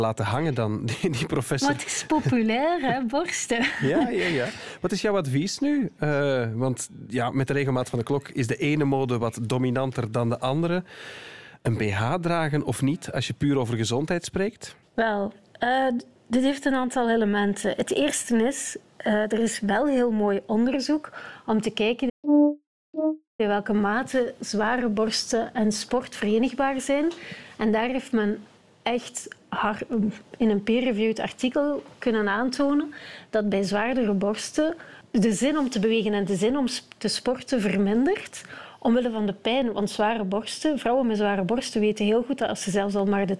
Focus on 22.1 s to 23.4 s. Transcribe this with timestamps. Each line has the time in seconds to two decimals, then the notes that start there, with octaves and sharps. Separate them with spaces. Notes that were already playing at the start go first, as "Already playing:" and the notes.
22.26 D4
22.97 D#4